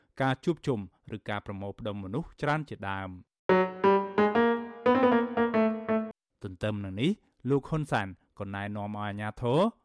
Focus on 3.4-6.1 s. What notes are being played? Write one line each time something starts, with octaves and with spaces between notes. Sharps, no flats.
F#3
G3
G#3
A#3
B3
C4
B3
A#3
A#3
A3
A3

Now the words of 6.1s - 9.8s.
ទន្ទឹមនឹងនេះលោកហ៊ុនសានក៏ណែនាំឲ្យអាជ្ញាធរ